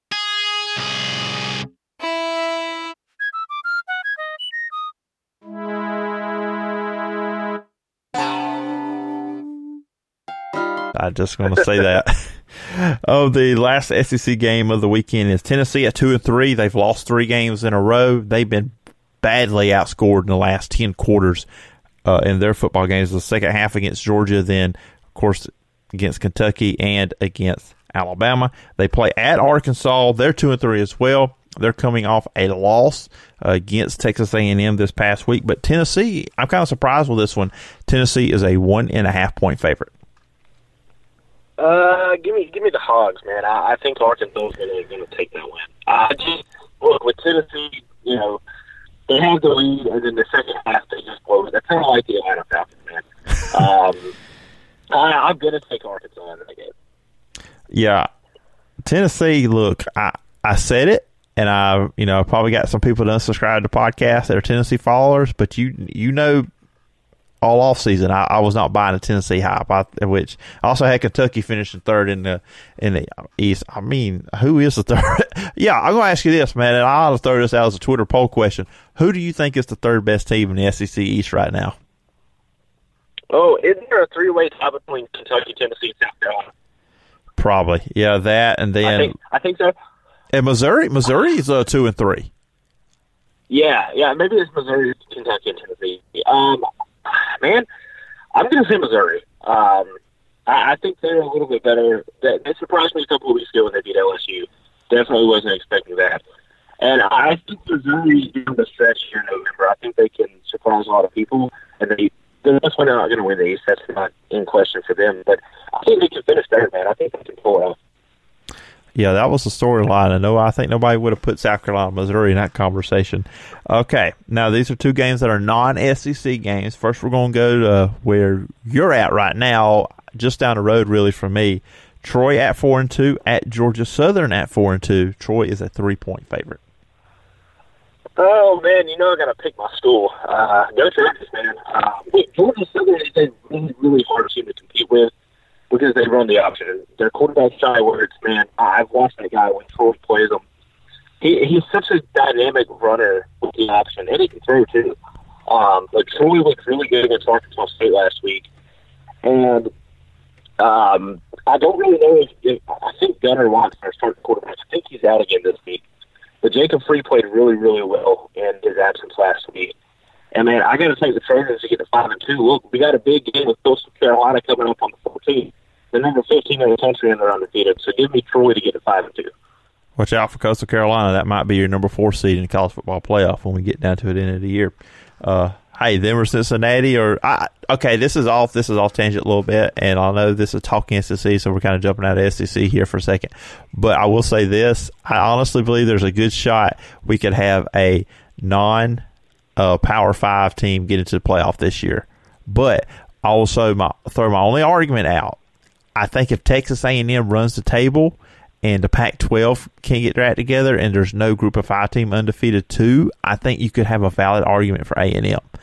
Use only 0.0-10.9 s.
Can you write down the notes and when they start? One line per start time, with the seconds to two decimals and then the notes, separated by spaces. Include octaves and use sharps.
0.12 G#4
0.77 C2 G#4
2.00 E4 E5
3.20 G#6
3.33 E6
3.50 D6
3.64 F6
3.88 F#5
4.04 G#6
4.18 D#5
4.39 F#7
4.52 A#6
4.71 D#6
5.44 G#3 E4
8.14 C3 B3 D4 F#5 A5
10.28 F5 G5
10.53 G3 D#4 F4 B5 F6
10.77 C6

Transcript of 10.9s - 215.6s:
I just want to say that. oh, the last SEC game of the weekend is Tennessee at two and three. They've lost three games in a row. They've been badly outscored in the last ten quarters uh, in their football games. The second half against Georgia, then of course against Kentucky and against Alabama. They play at Arkansas. They're two and three as well. They're coming off a loss against Texas A&M this past week, but Tennessee, I'm kind of surprised with this one. Tennessee is a one and a half point favorite. Uh, give me give me the Hogs, man. I, I think Arkansas is going to take that win. I just look with Tennessee, you know, they have the lead, and then the second half they just blow it. That's kind of like the Atlanta Falcons, man. Um, I, I'm to take Arkansas in that game. Yeah, Tennessee. Look, I I said it, and I you know probably got some people to unsubscribe to podcasts that are Tennessee followers, but you you know all off season. I, I, was not buying a Tennessee hype, I, which I also had Kentucky finishing third in the in the East. I mean, who is the third? yeah, I'm to ask you this, man, and I'll throw this out as a Twitter poll question. Who do you think is the third best team in the SEC East right now? Oh, isn't there a three way tie between Kentucky, Tennessee, and South Carolina? Probably, yeah, that and then I think, I think so. And Missouri, Missouri is uh, two and three. Yeah, yeah, maybe it's Missouri, Kentucky, and Tennessee. Um, man, I'm going to say Missouri. Um, I, I think they're a little bit better. They, they surprised me a couple of weeks ago when they beat LSU. Definitely wasn't expecting that. And I think Missouri down the stretch here in November, I think they can surprise a lot of people. And they, they're definitely not going to win the East. That's not in question for them. But I think they can finish there, man. I think they can pull it off. Yeah, that was the storyline. I know. I think nobody would have put South Carolina, Missouri in that conversation. Okay, now these are two games that are non-SEC games. First, we're going to go to where you're at right now, just down the road, really, from me. Troy at four and two, at Georgia Southern at four and two. Troy is a three-point favorite. Oh man, you know I got to pick my school. Uh, go Trojans, man. Uh, Georgia Southern is a really, really hard team to compete with because they run the option. Their quarterback Shai Werts, man, I've watched that guy when Troy plays him. He he's such a dynamic runner with the option, and he can throw too. Um, but Troy looked really good against Arkansas State last week, and um, I don't really know if, if I think Gunnar Watson, our starting quarterback, I think he's out again this week. But Jacob Free played really, really well in his absence last week. And man, I got to take the Trojans to get to five and two. Look, we got a big game with Coastal Carolina coming up on the 14th. The number 15 in the country, and they're undefeated. So give me Troy to get to five and two. Watch out for Coastal Carolina. That might be your number four seed in the college football playoff when we get down to it end of the year. Uh, hey, them or Cincinnati or I, okay, this is off. This is off tangent a little bit, and I know this is talking SEC, so we're kind of jumping out of SEC here for a second. But I will say this: I honestly believe there's a good shot we could have a non uh, Power Five team get into the playoff this year. But also, my throw my only argument out. I think if Texas A&M runs the table and the Pac-12 can't get their act together, and there's no Group of Five team undefeated two, I think you could have a valid argument for A&M.